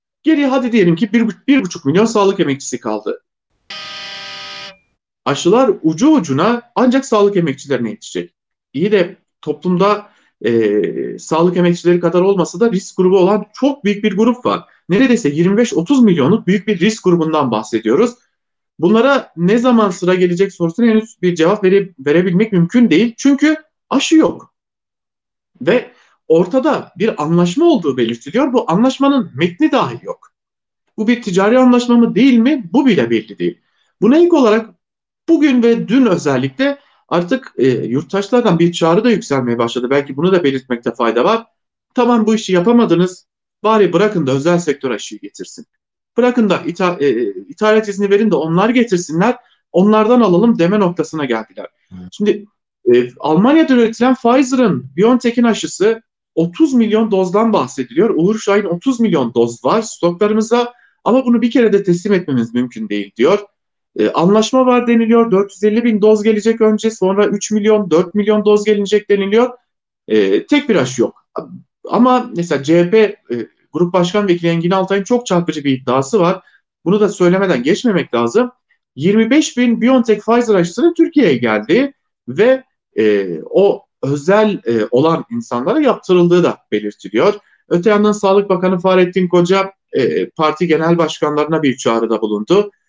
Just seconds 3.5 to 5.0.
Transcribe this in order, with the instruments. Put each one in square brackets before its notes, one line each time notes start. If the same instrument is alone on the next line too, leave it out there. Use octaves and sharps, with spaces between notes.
[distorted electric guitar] G3 D#5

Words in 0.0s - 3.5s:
Geriye hadi diyelim ki bir, bir buçuk milyon sağlık emekçisi kaldı.